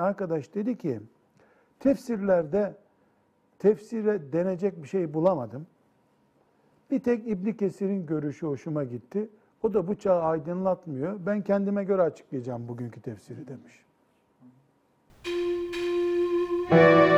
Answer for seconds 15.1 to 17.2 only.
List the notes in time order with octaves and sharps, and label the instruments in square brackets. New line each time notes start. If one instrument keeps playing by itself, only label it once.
[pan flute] F4
F4
[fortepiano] E3 [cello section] F#4 D5